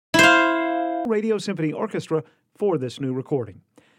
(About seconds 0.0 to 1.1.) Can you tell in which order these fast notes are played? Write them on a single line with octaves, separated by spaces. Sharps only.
E4 C5 F5